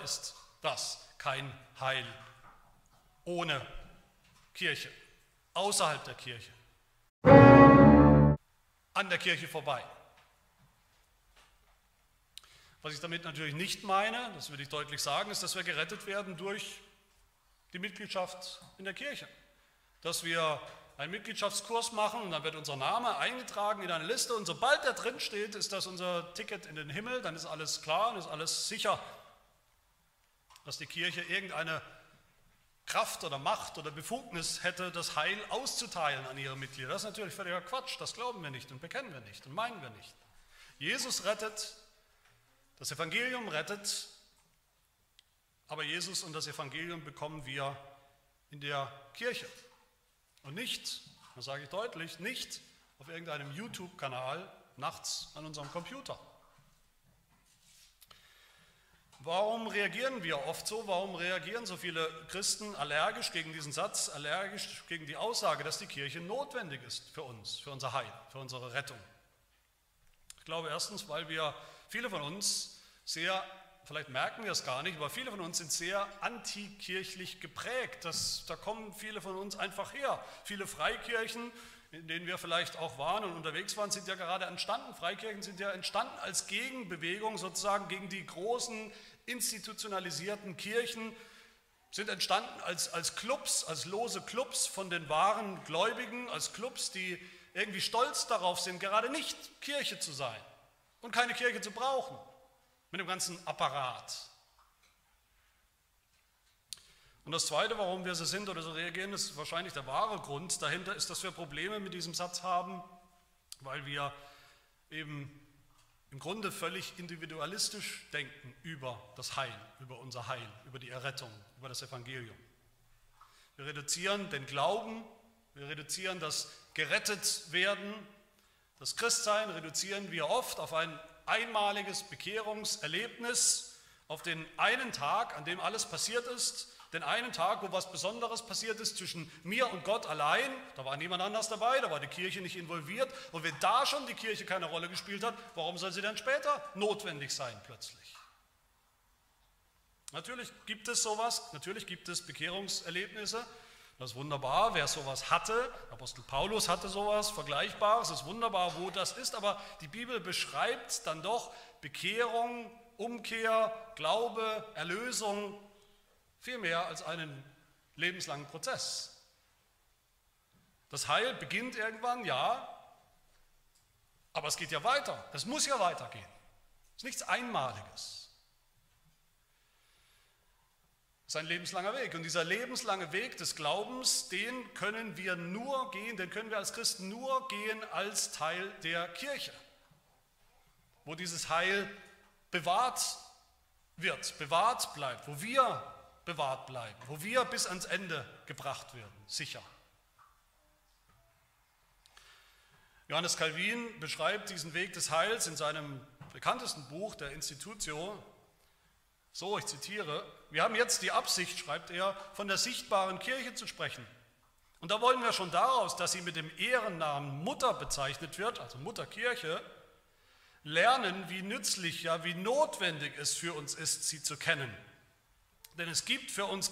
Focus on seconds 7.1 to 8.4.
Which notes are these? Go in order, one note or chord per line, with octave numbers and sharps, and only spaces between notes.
C#2 B2 D#3 C#4
D2 D3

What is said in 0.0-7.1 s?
ist das, kein Heil ohne Kirche, außerhalb der Kirche,